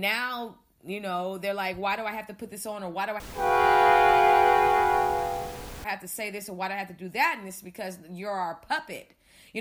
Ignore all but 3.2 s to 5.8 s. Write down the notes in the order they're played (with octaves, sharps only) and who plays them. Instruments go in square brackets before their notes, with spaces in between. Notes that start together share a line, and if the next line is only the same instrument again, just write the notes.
[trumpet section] F#4 G#4 B4 F5 G5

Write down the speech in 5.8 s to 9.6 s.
have to say this or why do I have to do that? And it's because you're our puppet. You